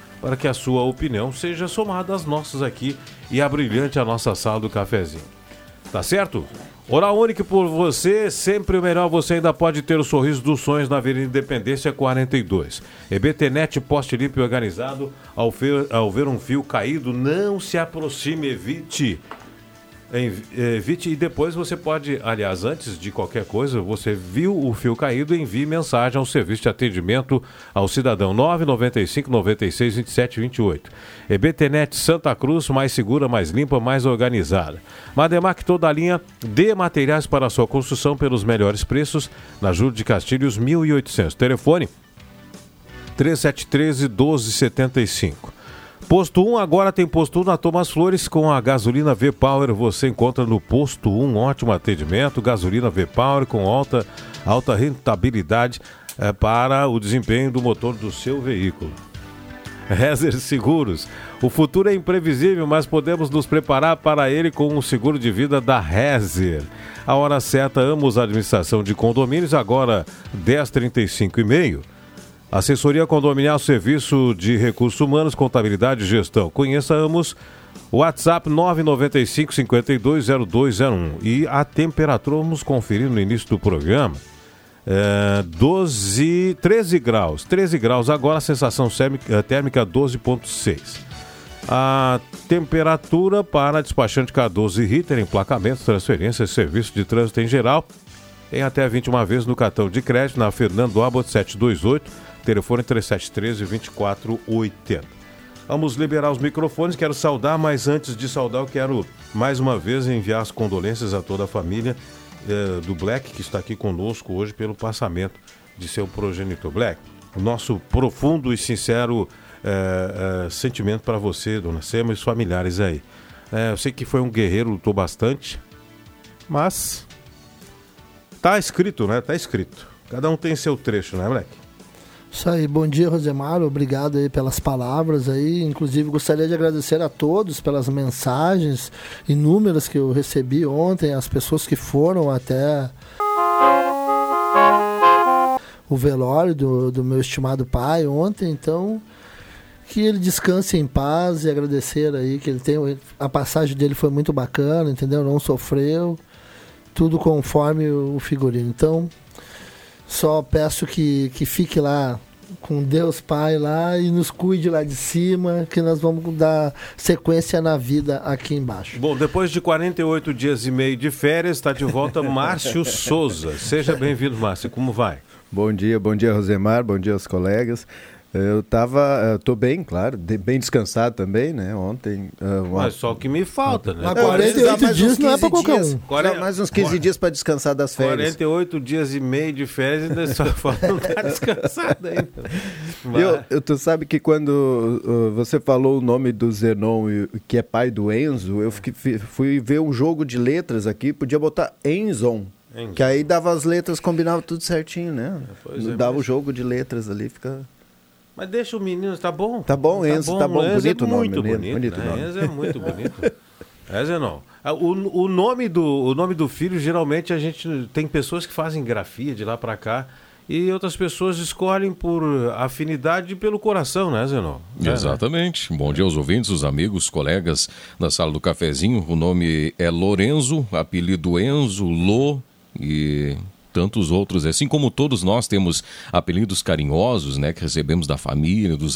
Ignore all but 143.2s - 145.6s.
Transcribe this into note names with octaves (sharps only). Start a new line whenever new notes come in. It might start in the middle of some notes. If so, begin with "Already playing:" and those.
Already playing: G#4
F4
C#4 C5
C#4
G#4
F4
G#3 C#5
G#4
F4 C5
C4